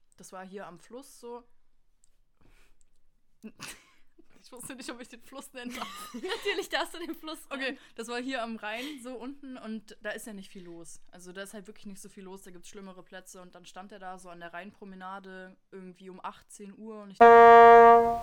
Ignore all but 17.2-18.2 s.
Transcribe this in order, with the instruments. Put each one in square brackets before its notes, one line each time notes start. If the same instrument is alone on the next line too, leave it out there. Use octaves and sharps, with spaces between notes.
[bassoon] A#3